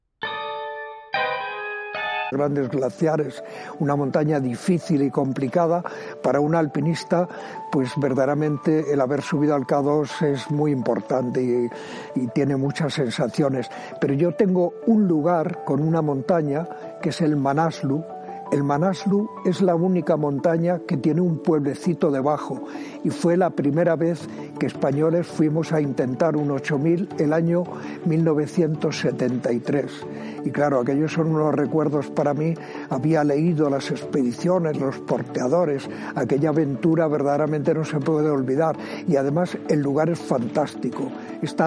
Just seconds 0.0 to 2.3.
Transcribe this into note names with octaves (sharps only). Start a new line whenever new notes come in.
A4 D5 D#6
B4 C5 D#5 G5
G#4
D#5 F#5 G#5 A5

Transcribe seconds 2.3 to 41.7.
grandes glaciares. Una montaña difícil y complicada para un alpinista, pues verdaderamente el haber subido al K2 es muy importante y, y tiene muchas sensaciones. Pero yo tengo un lugar con una montaña que es el Manaslu, El Manaslu es la única montaña que tiene un pueblecito debajo y fue la primera vez que españoles fuimos a intentar un 8000 el año 1973. Y claro, aquellos son unos recuerdos para mí. Había leído las expediciones, los porteadores, aquella aventura verdaderamente no se puede olvidar. Y además el lugar es fantástico. Está